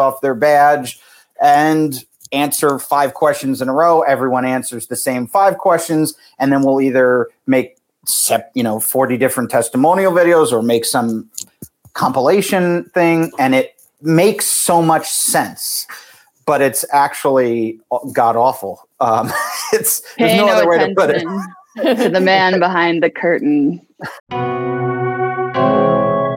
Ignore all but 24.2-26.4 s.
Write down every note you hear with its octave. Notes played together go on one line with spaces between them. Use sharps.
C3 B3 F#4
C3 E3 G#3 C4 C5 C#5 E5 C#6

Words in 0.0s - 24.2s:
off their badge, and answer five questions in a row. Everyone answers the same five questions, and then we'll either make sep- you know 40 different testimonial videos or make some compilation thing, and it makes so much sense. But it's actually god awful. Um, it's there's no, no, other way to put it. to the man behind the curtain.